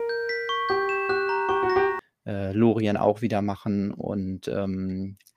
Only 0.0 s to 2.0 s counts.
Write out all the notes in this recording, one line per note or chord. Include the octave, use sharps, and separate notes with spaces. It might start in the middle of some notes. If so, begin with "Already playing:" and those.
Already playing: A#4
G6
B6
C#6
G4 G6
E7
G4 F#6
A#5
G4 C#6
F#4
A#6
G4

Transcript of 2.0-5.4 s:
äh, Lorien auch wieder machen. Und ähm,